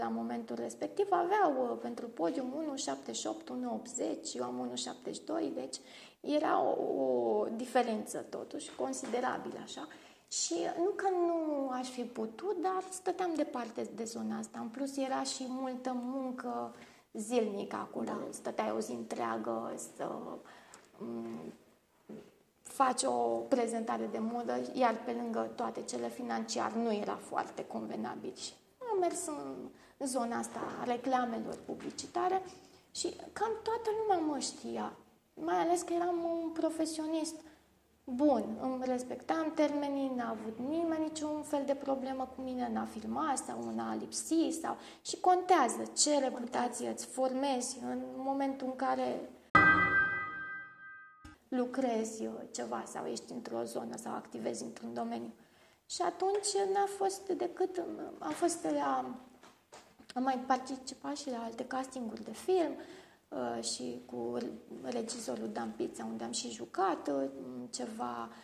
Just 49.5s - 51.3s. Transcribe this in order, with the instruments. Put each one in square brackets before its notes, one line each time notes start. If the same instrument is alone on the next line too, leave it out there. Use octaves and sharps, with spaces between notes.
[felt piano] D#6 G6 B6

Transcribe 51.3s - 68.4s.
lucrezi ceva sau ești într-o zonă sau activezi într-un domeniu. Și atunci n-a fost decât, am fost la, am mai participat și la alte castinguri de film uh, și cu regizorul Dan Pizza, unde am și jucat uh, ceva.